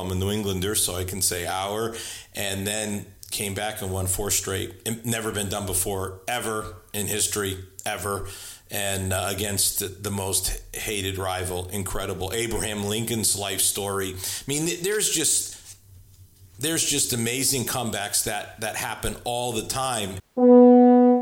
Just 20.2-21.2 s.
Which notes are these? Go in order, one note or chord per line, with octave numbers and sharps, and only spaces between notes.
B3